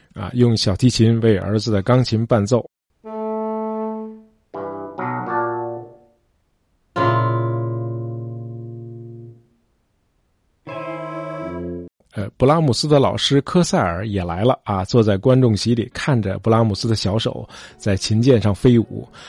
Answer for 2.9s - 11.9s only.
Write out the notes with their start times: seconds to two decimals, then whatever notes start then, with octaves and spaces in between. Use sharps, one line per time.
3.05 A3
4.54 G2 E3
4.98 B1 F#3
5.27 A#2 F#4 D5 A5
6.96 A#2 C#3 E4 F4
10.67 D#3 E4 C5 C#5 G#5
11.41 F2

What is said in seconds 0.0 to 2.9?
啊，用小提琴为儿子的钢琴伴奏。